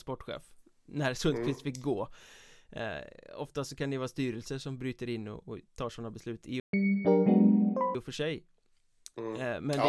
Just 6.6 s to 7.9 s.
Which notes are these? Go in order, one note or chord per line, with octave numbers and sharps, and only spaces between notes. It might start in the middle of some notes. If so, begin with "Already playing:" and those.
G3 C#7
F#3 D4 G4 A#4
F#3 G#3 B3 D4 F#4
C5 B5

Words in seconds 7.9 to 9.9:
och för sig mm. eh, Men ja.